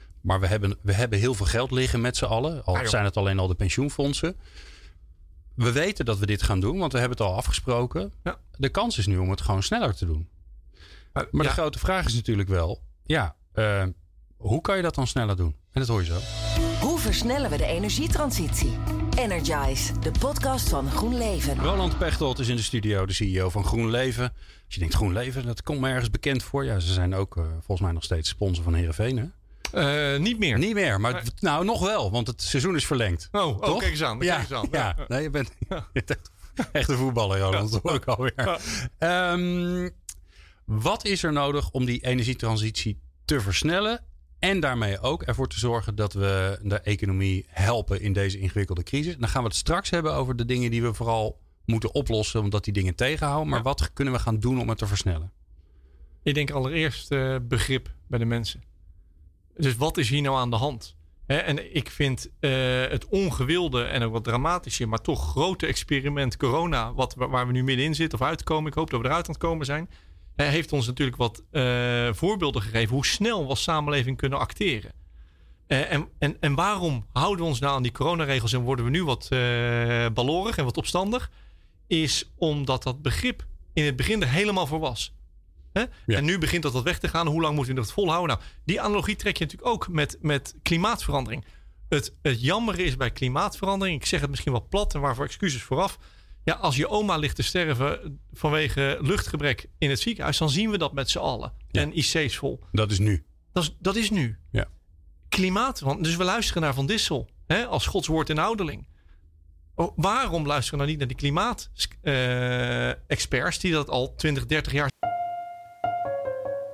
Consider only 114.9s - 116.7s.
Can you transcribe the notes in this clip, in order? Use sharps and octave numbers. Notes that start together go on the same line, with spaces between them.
F5
F5
C#5
C5
C#5